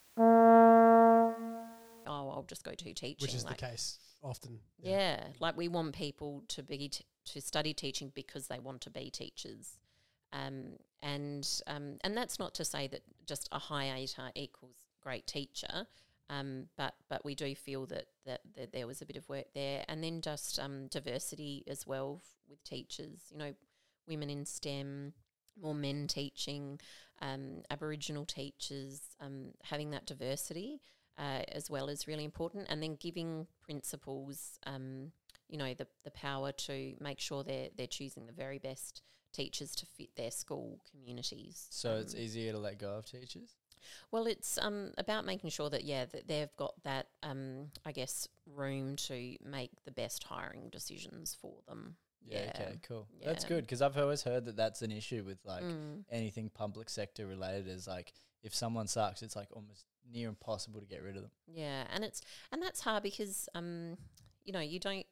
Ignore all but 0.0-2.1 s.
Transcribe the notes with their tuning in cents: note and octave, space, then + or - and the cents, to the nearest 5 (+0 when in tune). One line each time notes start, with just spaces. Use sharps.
A#3 -35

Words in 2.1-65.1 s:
Oh, I'll just go to teaching. Which is like, the case often. yeah. like we want people to be t- to study teaching because they want to be teachers. Um, and um, and that's not to say that just a high ATAR equals great teacher. Um, but but we do feel that, that that there was a bit of work there, and then just um, diversity as well f- with teachers. You know, women in STEM, more men teaching, um, Aboriginal teachers, um, having that diversity uh, as well is really important, and then giving principals, um, you know, the the power to make sure they're they're choosing the very best teachers to fit their school communities. So it's Um, easier to let go of teachers. well, it's um, about making sure that yeah, that they've got that um, I guess room to make the best hiring decisions for them. Yeah. Yeah. Okay. Cool. That's good because I've always heard that that's an issue with like Mm. anything public sector related. Is like if someone sucks, it's like almost near impossible to get rid of them. Yeah, and it's and that's hard because um, you know, you don't.